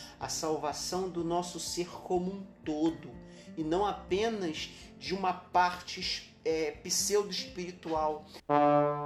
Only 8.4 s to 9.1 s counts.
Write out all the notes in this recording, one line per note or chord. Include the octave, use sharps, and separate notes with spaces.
D3